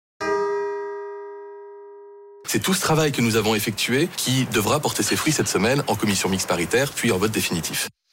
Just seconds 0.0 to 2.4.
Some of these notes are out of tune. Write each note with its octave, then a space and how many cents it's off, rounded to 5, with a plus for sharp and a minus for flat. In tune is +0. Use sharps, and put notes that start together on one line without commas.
D#4 +40 G#4 -40